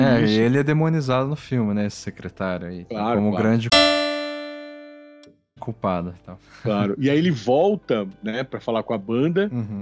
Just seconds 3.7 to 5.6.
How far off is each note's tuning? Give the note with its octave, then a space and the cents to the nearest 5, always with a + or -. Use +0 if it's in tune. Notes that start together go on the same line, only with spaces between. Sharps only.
D4 +0 E5 +30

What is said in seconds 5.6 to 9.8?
culpado. Então. Claro, e aí ele volta, né, para falar com a banda, uhum.